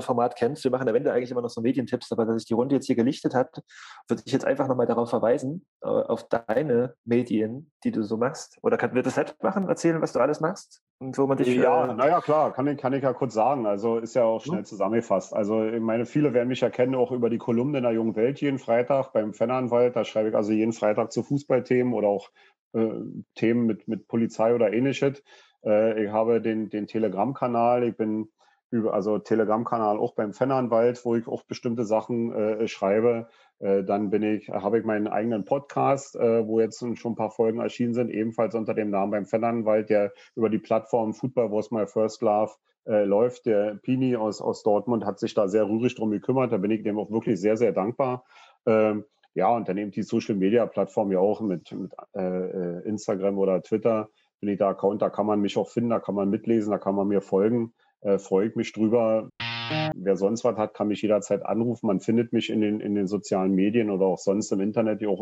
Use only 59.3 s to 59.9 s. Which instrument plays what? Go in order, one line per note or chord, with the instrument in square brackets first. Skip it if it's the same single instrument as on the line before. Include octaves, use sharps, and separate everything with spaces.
[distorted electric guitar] A#2
[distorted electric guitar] A#2 [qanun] D#3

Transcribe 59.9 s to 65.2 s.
Wer sonst was hat, kann mich jederzeit anrufen. Man findet mich in den, in den sozialen Medien oder auch sonst im Internet, auch